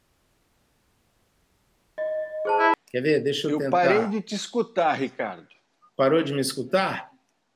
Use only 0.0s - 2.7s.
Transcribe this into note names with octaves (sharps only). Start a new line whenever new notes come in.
D#5
G#4 C5 A5
E4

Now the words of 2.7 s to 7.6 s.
Quer ver? Deixa eu, eu tentar. Eu parei de te escutar, Ricardo. Parou de me escutar?